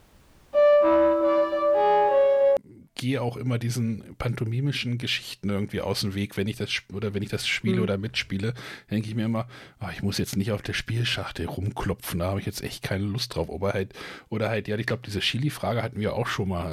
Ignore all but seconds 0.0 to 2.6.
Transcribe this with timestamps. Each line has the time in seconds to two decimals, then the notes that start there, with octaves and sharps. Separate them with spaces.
0.54 D5
0.84 E4
1.23 D5
1.74 G#4
2.11 C#5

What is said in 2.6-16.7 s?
gehe auch immer diesen pantomimischen Geschichten irgendwie aus dem Weg, wenn ich das oder wenn ich das spiele mhm. oder mitspiele, denke ich mir immer, oh, ich muss jetzt nicht auf der Spielschachtel rumklopfen, da habe ich jetzt echt keine Lust drauf. Oder halt, oder halt, ja, ich glaube, diese Chili-Frage hatten wir auch schon mal.